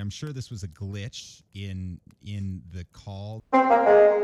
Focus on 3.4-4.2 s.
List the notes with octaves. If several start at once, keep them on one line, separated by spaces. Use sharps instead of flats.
C4
A#3
G#3